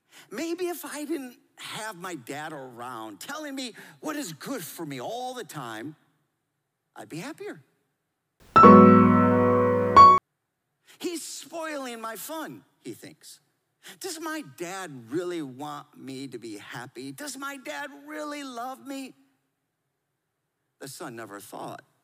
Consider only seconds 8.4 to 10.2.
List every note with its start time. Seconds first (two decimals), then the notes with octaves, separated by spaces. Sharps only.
8.56 E6
8.63 G#2 F#3 B3 C#6
9.97 C#6